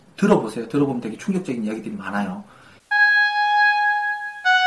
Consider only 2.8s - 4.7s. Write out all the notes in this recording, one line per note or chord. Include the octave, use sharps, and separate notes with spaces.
G#5
F#5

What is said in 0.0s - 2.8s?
들어보세요. 들어보면 되게 충격적인 이야기들이 많아요.